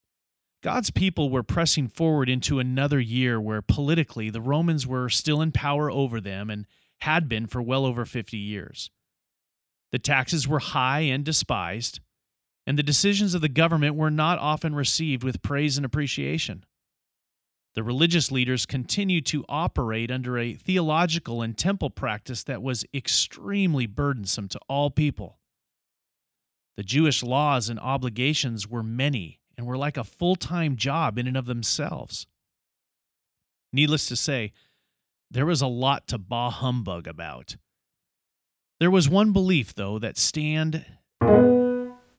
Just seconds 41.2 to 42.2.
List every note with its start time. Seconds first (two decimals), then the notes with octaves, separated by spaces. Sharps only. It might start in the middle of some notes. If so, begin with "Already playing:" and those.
41.21 A#2
41.28 G#3
41.34 B3